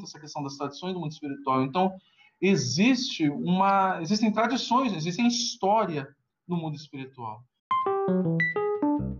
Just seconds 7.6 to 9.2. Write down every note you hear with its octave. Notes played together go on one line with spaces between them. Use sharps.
C6
G4
F#3
E3
B6
G#4
D4
C2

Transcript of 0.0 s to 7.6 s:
essa questão das tradições do mundo espiritual. Então, existe uma, existem tradições, existem história no mundo espiritual.